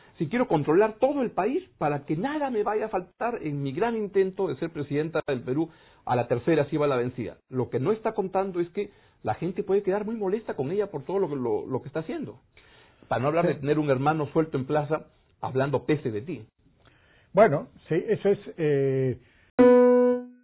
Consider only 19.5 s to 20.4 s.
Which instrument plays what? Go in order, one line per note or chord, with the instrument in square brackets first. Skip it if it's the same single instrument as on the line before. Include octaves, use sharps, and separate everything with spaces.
[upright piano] B3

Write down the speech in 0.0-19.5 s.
Si quiero controlar todo el país para que nada me vaya a faltar en mi gran intento de ser presidenta del Perú, a la tercera si va la vencida. Lo que no está contando es que la gente puede quedar muy molesta con ella por todo lo, lo, lo que está haciendo. Para no hablar de tener un hermano suelto en plaza hablando pese de ti. Bueno, sí, eso es eh,